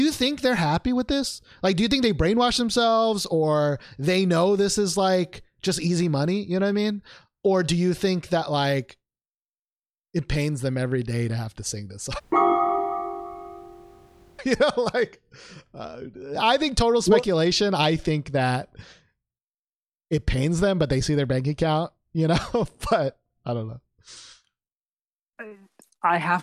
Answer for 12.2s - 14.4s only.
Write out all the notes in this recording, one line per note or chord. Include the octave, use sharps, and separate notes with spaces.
F4 G4 F5 G5 D6 D#6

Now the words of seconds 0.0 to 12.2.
you think they're happy with this? Like, do you think they brainwash themselves or they know this is like just easy money? You know what I mean? Or do you think that like it pains them every day to have to sing this song?